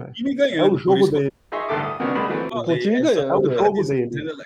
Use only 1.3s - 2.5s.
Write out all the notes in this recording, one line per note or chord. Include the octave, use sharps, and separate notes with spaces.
D#4 G#4 D#5 E5 C6 C#6
A1 D2 G2 A4 E5 D6
D#6
C3 D#3 F#3 B3 C#4 D4
A#1 G#3 A#3 D5 B5 D#6
E3 F#3 A3 C4